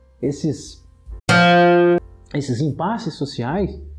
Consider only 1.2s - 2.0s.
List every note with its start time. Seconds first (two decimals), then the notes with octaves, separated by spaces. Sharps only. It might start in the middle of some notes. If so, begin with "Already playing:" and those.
1.29 F3